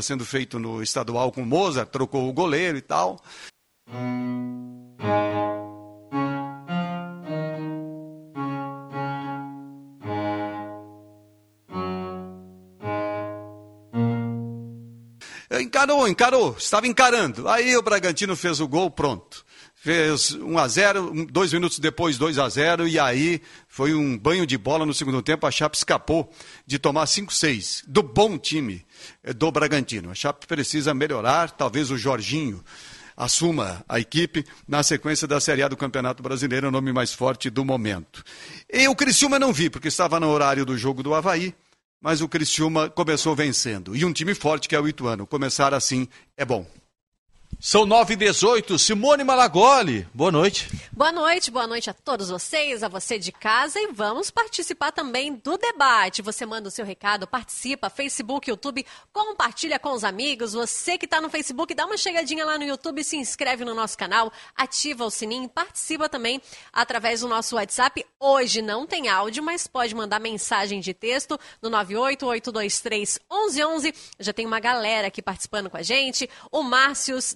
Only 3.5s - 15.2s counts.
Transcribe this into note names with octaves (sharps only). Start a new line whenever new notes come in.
B2 B3
G#2 G#3
C#3 C#4
F3 F4
D#3 D#4
C#3 C#4
C#3 C#4
G#2 G#3
F#2 F#3
G#2 G#3
A#2 A#3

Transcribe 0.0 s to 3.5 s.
sendo feito no estadual com Mozart, trocou o goleiro e tal.